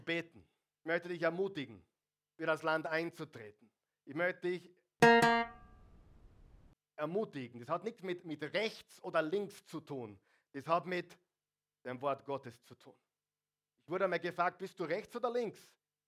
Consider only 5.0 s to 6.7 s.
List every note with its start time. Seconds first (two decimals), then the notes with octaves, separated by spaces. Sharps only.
5.02 A#3
5.22 A#3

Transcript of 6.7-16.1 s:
ermutigen. Das hat nichts mit, mit rechts oder links zu tun. Das hat mit dem Wort Gottes zu tun. Ich wurde einmal gefragt, bist du rechts oder links?